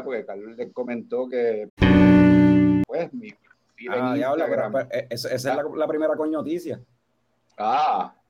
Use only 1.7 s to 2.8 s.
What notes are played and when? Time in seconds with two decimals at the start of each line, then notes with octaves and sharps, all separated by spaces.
1.82 F#2 B2 D4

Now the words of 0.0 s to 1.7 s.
Porque Carlos les comentó que,